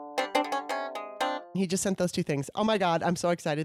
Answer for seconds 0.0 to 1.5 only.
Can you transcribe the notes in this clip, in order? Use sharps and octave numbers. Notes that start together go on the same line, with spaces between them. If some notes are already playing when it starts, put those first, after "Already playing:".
Already playing: D3
G3 C4 D4
C4 D4
D3
C#4
C3 C#4
G#3
F3 C4 D4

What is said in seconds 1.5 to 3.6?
He just sent those two things. Oh my God, I'm so excited.